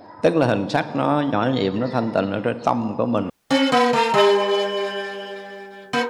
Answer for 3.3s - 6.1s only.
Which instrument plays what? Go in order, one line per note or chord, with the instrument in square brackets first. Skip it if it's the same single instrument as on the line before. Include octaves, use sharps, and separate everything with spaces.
[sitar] C4
A#3
A3
G3
A#3